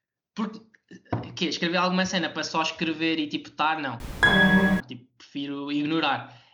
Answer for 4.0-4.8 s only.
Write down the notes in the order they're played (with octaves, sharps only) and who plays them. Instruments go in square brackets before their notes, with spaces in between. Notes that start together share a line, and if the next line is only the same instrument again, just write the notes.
[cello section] D#3 F#3 G3 [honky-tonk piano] G#6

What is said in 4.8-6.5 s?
Tipo, prefiro ignorar.